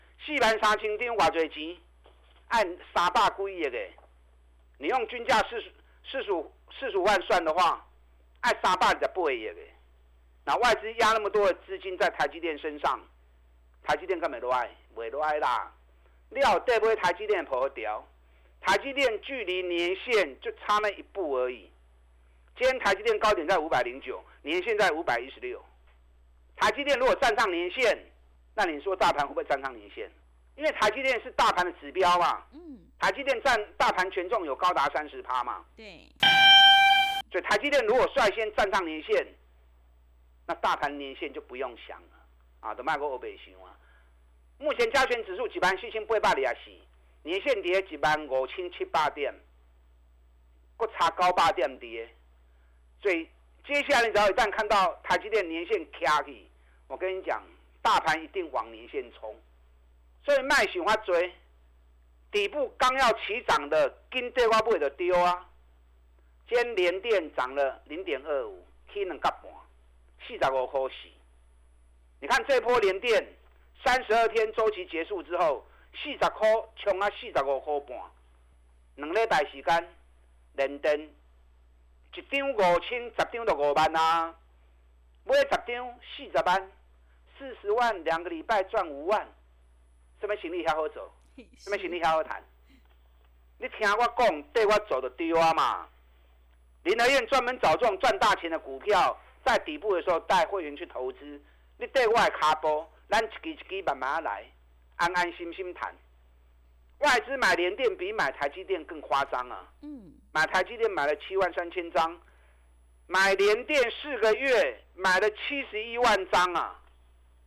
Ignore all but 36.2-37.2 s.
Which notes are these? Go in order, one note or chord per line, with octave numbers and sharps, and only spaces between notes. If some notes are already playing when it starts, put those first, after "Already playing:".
G5